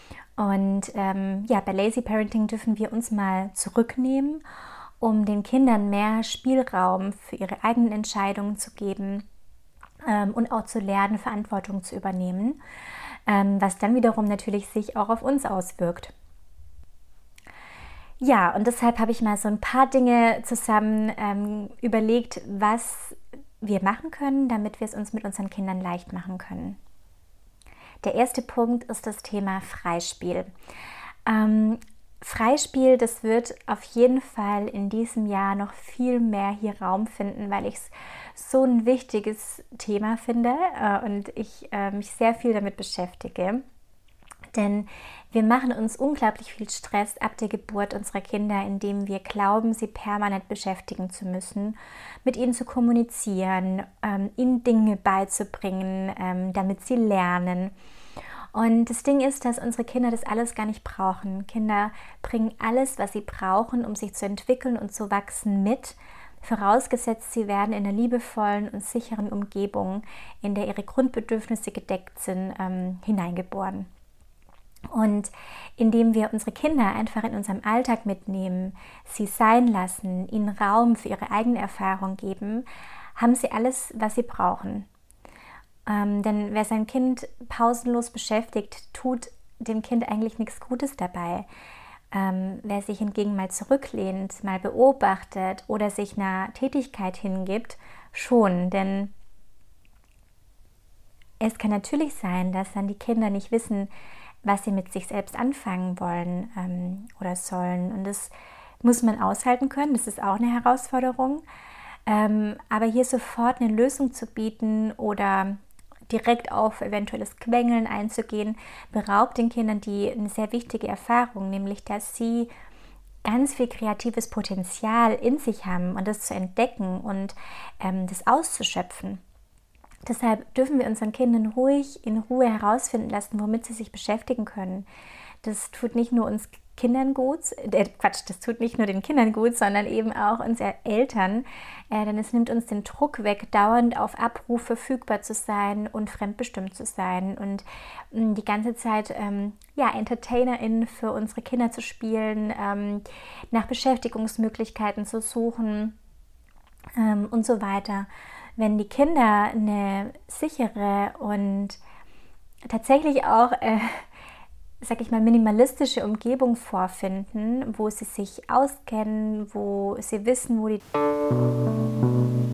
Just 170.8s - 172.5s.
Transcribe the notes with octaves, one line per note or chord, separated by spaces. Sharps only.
D4 A4 D5
B2
A3
B2